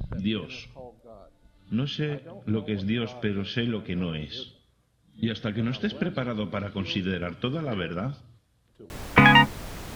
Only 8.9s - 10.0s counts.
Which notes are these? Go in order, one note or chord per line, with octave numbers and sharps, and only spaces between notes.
C#3 G#3 B3
G#5
A#5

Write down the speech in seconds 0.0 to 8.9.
Dios. No sé lo que es Dios, pero sé lo que no es. Y hasta que no estés preparado para considerar toda la verdad,